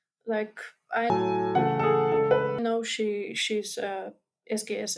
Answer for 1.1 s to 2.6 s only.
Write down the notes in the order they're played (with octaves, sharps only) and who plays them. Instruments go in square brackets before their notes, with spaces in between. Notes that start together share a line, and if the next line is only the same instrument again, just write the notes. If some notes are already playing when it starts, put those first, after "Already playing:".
Already playing: [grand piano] A2 F#3 A3 G#5
C#3 E3 A3 F#5
A4
G#4
C#3 G#3 A4
B4